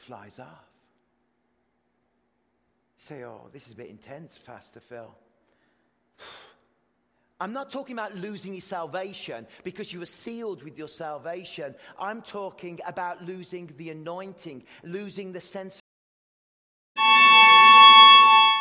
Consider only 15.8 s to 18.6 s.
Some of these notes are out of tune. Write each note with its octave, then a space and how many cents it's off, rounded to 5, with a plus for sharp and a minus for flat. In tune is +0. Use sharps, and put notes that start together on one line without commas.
A5 +10 C#6 +5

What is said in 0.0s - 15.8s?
flies off. You say, oh, this is a bit intense, Pastor Phil. I'm not talking about losing your salvation because you were sealed with your salvation. I'm talking about losing the anointing, losing the sense